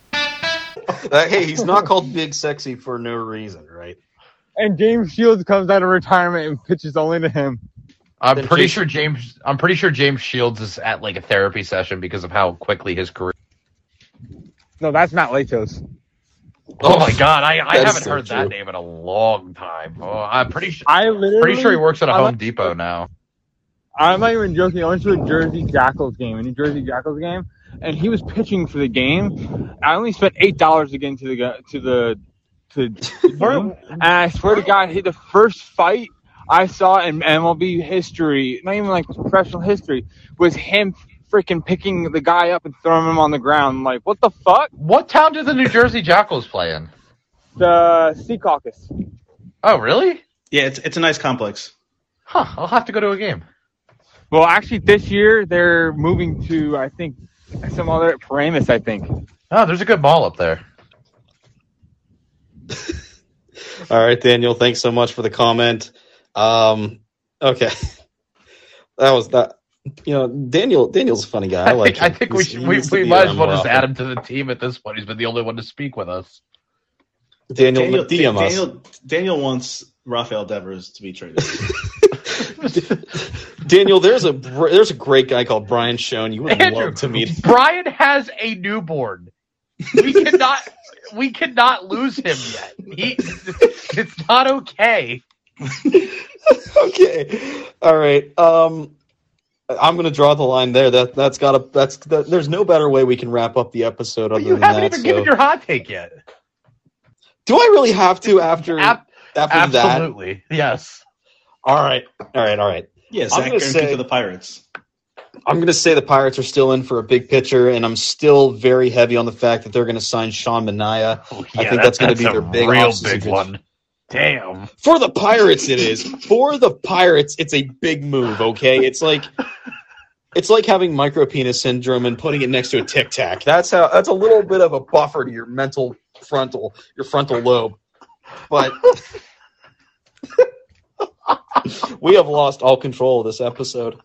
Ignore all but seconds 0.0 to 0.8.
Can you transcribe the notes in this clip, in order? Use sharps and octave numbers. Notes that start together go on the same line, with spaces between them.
D4
E4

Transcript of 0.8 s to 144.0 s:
Uh, hey, he's not called Big Sexy for no reason, right? And James Shields comes out of retirement and pitches only to him. I'm pretty Jason- sure James. I'm pretty sure James Shields is at like a therapy session because of how quickly his career. No, that's Matt Latos. Oh my god, I, I That's haven't so heard that true. name in a long time. Oh, I'm pretty sure. I literally, Pretty sure he works at a I Home like- Depot now. I'm not even joking. I went to a Jersey Jackals game, a New Jersey Jackals game, and he was pitching for the game. I only spent eight dollars to get into the ga- to the to, the game. and I swear to God, he, the first fight I saw in MLB history, not even like professional history, was him freaking picking the guy up and throwing him on the ground. I'm like, what the fuck? What town did the New Jersey Jackals play in? The Secaucus. Oh, really? Yeah, it's it's a nice complex. Huh. I'll have to go to a game. Well, actually, this year they're moving to I think some other Paramus. I think. Oh, there's a good ball up there. All right, Daniel. Thanks so much for the comment. Um, okay, that was that. You know, Daniel. Daniel's a funny guy. I, I like. think, I him. think we should, we, we might as well just add him to the team at this point. He's been the only one to speak with us. Daniel. Daniel, DM us. Daniel, Daniel wants Rafael Devers to be traded. Daniel, there's a there's a great guy called Brian Schoen. You would Andrew, love to meet. Brian has a newborn. We cannot we cannot lose him yet. He, it's not okay. okay, all right. Um, I'm gonna draw the line there. That that's got to that's that, there's no better way we can wrap up the episode other But you than haven't that. even so- given your hot take yet. Do I really have to after Ab- after that? absolutely. Yes. All right, all right, all right. Yes, I'm Zach gonna say- to the Pirates. I'm going to say the Pirates are still in for a big pitcher, and I'm still very heavy on the fact that they're going to sign Sean Manaea. Oh, I think that's gonna be their big real offseason big pitch. one. Damn. For the Pirates, it is. For the Pirates, it's a big move. Okay, it's like it's like having micro penis syndrome and putting it next to a tic tac. That's how. That's a little bit of a buffer to your mental frontal, your frontal lobe. But we have lost all control of this episode.